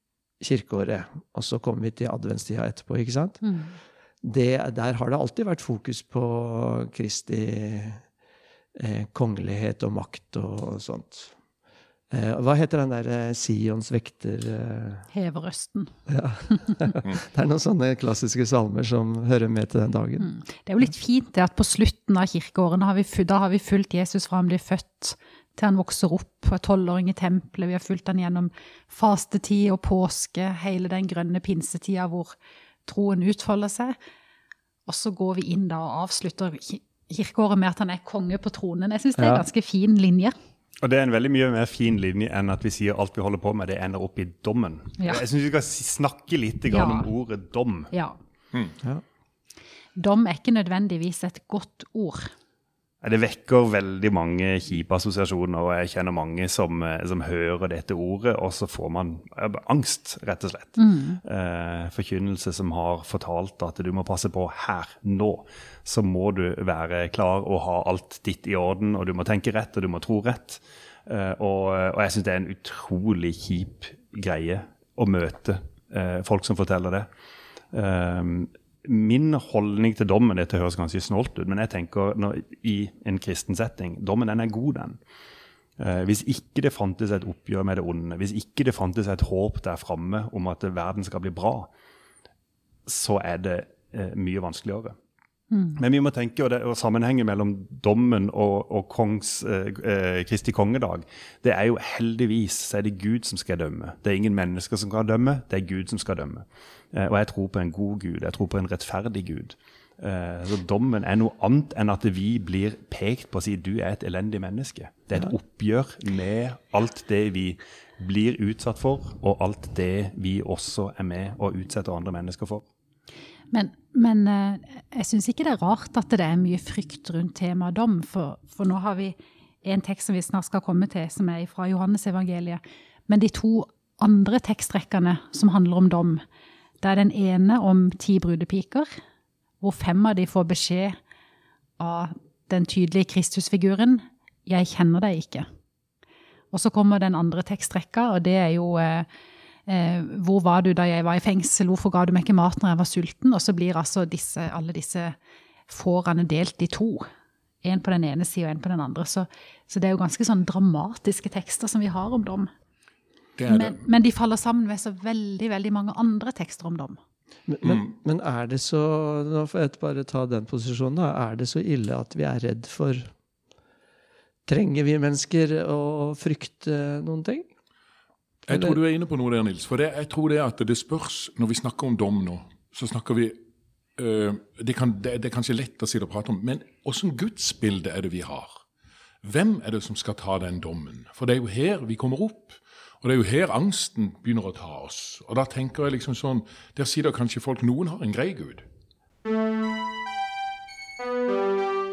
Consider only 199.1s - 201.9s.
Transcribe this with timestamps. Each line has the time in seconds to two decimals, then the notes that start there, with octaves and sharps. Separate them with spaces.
199.25 A3
199.62 B5
200.06 G5
200.68 C#7
200.99 B3
201.28 G3
201.57 G4